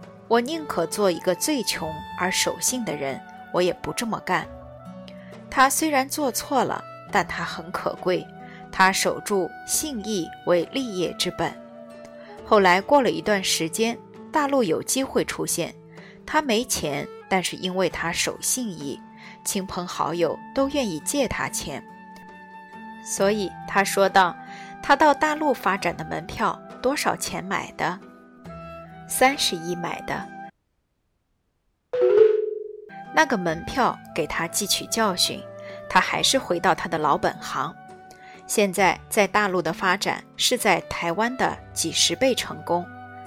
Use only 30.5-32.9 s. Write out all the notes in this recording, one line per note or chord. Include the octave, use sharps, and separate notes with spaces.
B4
F#4
G#4
A4